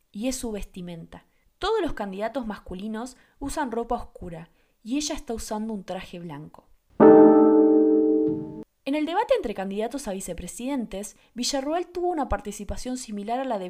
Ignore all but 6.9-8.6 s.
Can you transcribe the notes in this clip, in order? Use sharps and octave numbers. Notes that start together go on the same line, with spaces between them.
A3 D4 D#4 G4 A4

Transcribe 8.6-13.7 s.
En el debate entre candidatos a vicepresidentes, Villarroel tuvo una participación similar a la de